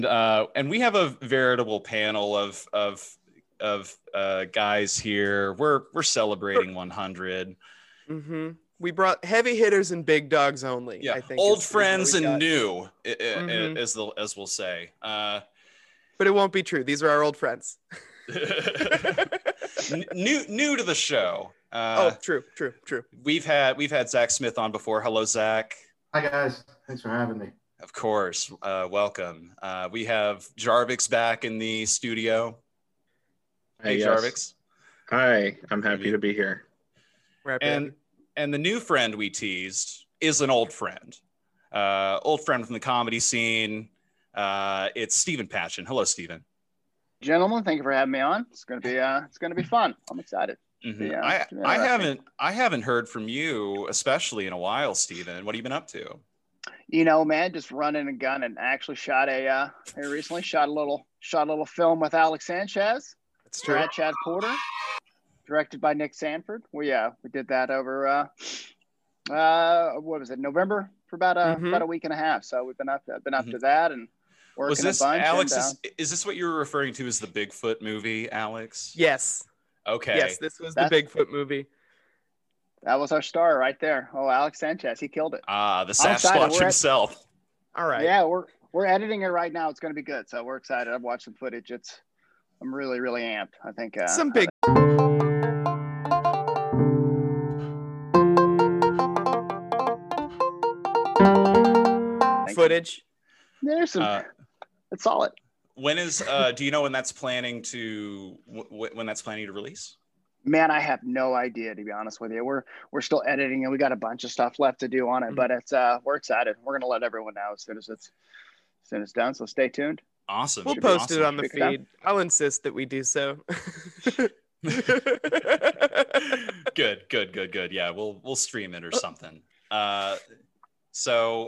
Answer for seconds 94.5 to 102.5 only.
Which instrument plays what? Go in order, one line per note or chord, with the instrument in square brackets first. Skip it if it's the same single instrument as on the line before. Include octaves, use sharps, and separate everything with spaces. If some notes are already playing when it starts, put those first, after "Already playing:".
[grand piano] C3 [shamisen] A#4
[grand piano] D3 [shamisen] C5
[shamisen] C4
G3
A#3
F4
D4
F4
F4
G4
A#4
G4
[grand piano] C3
D3
[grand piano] F3 [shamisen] C5
[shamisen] C5
A#4
A#4
C4
G3
C4
A#3
G3
A#3
C4
A#3
F4
D4
C5
A#4
G4
A#4
G4
A#4
[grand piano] G3
[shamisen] G4
A#4
G4
[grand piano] A#3 [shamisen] A#4
[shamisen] G4
A#4
G4
C4